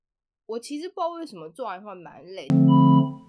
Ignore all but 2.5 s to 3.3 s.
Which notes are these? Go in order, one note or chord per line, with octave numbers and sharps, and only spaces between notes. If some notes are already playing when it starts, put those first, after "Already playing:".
Already playing: D3 F3 A3 C4
B5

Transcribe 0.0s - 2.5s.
我其实不知道为什么做完会蛮累。